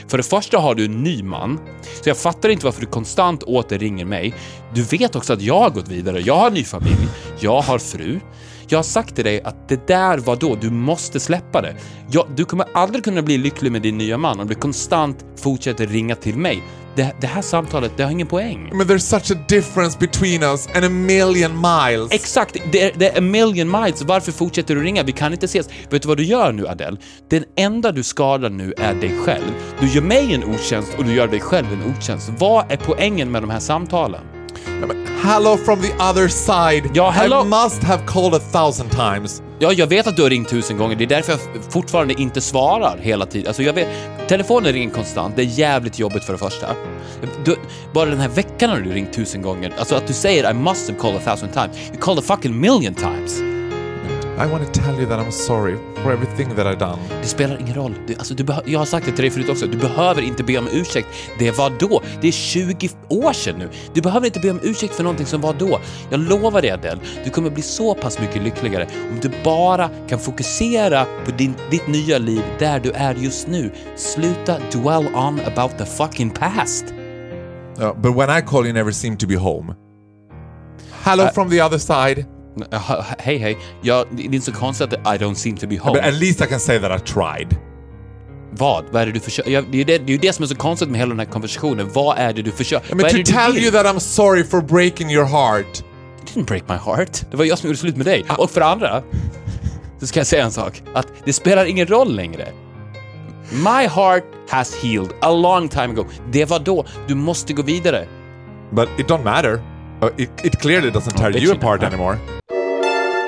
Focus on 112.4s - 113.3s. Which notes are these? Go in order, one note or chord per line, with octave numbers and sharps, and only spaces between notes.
C#4 F#4 G4 A#4 D5 E5
F5 A5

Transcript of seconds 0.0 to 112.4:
För det första har du en ny man, så jag fattar inte varför du konstant åter ringer mig. Du vet också att jag har gått vidare. Jag har ny familj, jag har fru. Jag har sagt till dig att det där var då, du måste släppa det. Jag, du kommer aldrig kunna bli lycklig med din nya man om du konstant fortsätter ringa till mig. Det, det här samtalet, det har ingen poäng. Men there's such a difference between us and a million miles. Exakt, det är, det är a million miles. Varför fortsätter du ringa? Vi kan inte ses. Vet du vad du gör nu Adele? Den enda du skadar nu är dig själv. Du gör mig en otjänst och du gör dig själv en otjänst. Vad är poängen med de här samtalen? Hello from the other side. Ja, hello. I must have called a thousand times. Ja, jag vet att du har ringt tusen gånger. Det är därför jag fortfarande inte svarar hela tiden. Alltså, jag vet, telefonen ringer konstant. Det är jävligt jobbigt för det första. Du, bara den här veckan har du ringt tusen gånger. Alltså att du säger I must have called a thousand times. You called a fucking million times. I want to tell you that I'm sorry for everything that I've done. Det spelar ingen roll. Du, alltså, du jag har sagt det till dig förut också. Du behöver inte be om ursäkt. Det var då. Det är 20 år sedan nu. Du behöver inte be om ursäkt för någonting som var då. Jag lovar dig Adele, du kommer bli så pass mycket lyckligare om du bara kan fokusera på din, ditt nya liv där du är just nu. Sluta dwell on about the fucking past. Uh, but when I call you never seem to be home. Hello from the other side. Jaha, Hej hej, ja, det är inte så konstigt att I don't seem to be home. But at least I can say that I tried. Vad? Vad är det du försöker... Ja, det, är ju det, det är ju det som är så konstigt med hela den här konversationen. Vad är det du försöker... I mean, Vad är to det du tell vill? you that I'm sorry for breaking your heart. It didn't break my heart. Det var jag som gjorde slut med dig. Och för det andra, så ska jag säga en sak. Att det spelar ingen roll längre. My heart has healed a long time ago. Det var då. Du måste gå vidare. But it don't matter. Uh, it, it clearly doesn't tear you it apart don't anymore.